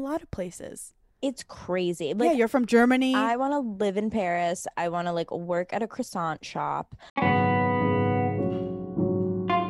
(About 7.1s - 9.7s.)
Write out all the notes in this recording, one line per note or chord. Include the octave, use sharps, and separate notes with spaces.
C#4
G#1 F#2 C#3 B3
G#1 F#2 C#3
A#1 G#2 F#3 C#4 F#4
A#1 G#2 F#3 C#4 F#4
F4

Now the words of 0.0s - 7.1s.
lot of places. It's crazy. Like yeah, you're from Germany. I want to live in Paris. I want to like work at a croissant shop.